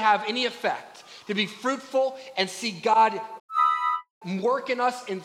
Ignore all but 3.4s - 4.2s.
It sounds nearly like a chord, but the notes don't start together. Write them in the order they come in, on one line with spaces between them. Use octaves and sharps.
E6 D#6 B5